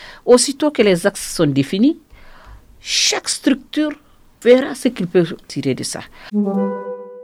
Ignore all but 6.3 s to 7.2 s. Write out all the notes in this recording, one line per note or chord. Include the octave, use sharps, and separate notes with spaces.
G#3
G3
B4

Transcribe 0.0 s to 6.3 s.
aussitôt que les axes sont définis, chaque structure verra ce qu'il peut tirer de ça.